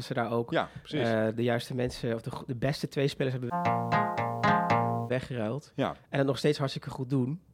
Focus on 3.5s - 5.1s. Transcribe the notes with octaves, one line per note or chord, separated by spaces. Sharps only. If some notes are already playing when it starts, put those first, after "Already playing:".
Already playing: F3
A#2
F3 G#3
A#2
F3 G#3
A#2